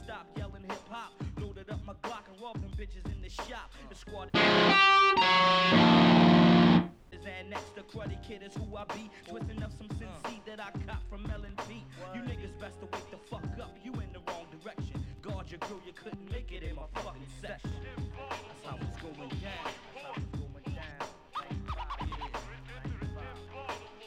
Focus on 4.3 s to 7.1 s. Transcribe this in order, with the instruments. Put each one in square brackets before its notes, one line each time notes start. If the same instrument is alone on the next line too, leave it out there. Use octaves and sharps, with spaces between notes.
[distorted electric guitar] F3 G#3
G4
C#5 A#5
D#2 F3